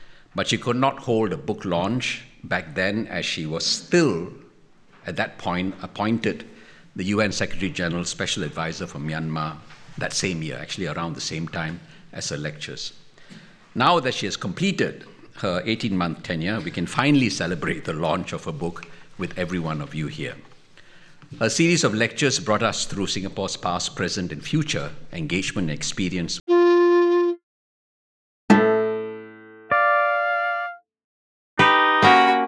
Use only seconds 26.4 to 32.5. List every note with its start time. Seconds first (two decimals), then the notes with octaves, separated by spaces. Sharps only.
26.48 F4
28.50 A2 A4 E5
29.71 D5 F5
31.59 D#4 G4 B4
32.02 A#3 C#4 F#4 A#4 B5